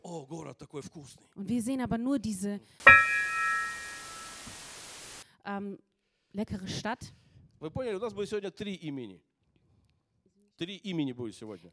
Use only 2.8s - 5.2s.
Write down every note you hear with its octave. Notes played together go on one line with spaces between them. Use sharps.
E6 G#6 A#6 D7 D#7